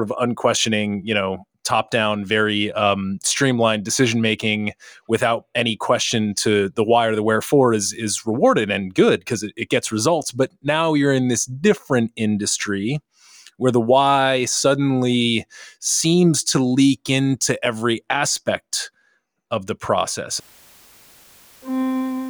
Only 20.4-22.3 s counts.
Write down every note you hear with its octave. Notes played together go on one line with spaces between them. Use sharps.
C4